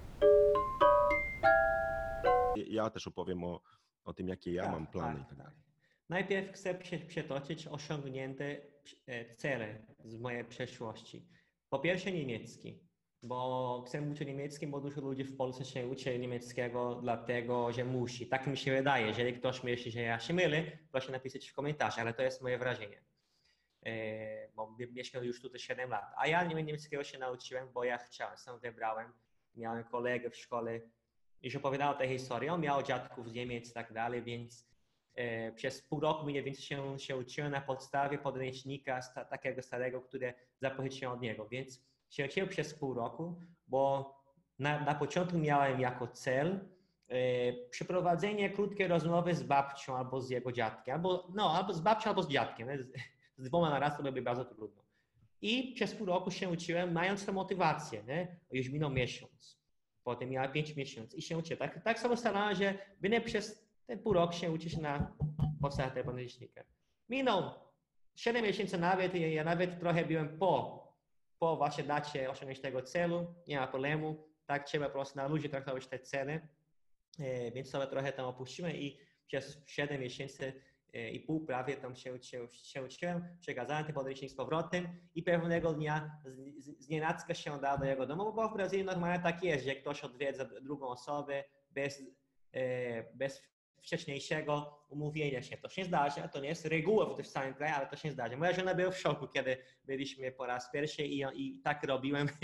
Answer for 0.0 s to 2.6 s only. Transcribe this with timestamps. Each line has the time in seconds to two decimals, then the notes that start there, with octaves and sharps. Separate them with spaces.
0.22 G#4 D5
0.55 C6
0.81 C#5 D5 B5 C#6 D#6
1.11 C7
1.43 E5 G5 F6 G#6
2.24 B4 C#5 F#5 C6